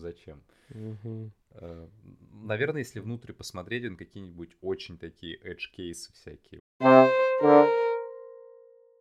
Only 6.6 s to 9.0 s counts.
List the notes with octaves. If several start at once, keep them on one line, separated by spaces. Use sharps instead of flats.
C3 C5
D3 A#4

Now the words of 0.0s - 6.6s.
зачем. Э, наверное, если внутрь посмотреть, он какие-нибудь очень такие edge кейсы всякие